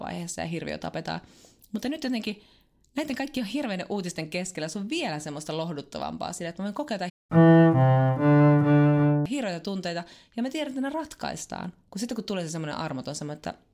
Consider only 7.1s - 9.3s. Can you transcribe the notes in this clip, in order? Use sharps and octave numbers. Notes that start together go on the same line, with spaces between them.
E3
C3
D3
D3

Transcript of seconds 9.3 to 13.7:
hirveitä tunteita ja mä tiedän, että ne ratkaistaan. Kun sitten kun tulee se semmoinen armoton semmoinen, että